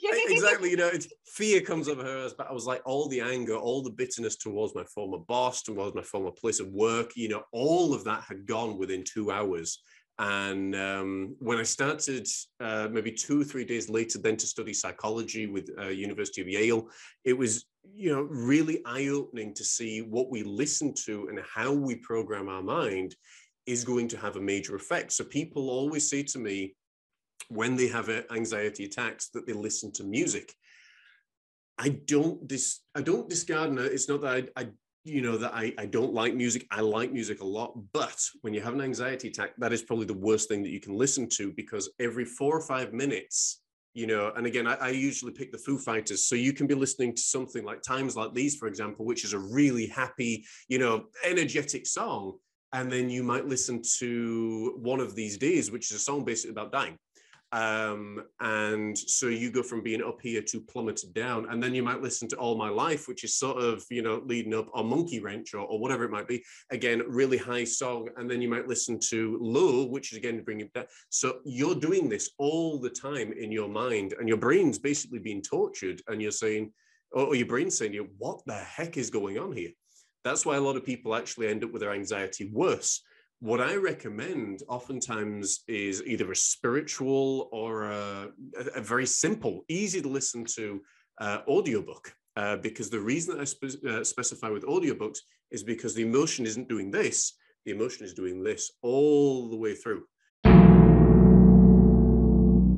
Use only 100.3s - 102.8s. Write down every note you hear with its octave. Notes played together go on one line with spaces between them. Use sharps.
B1 A#2 D#3 E3 F#3 A3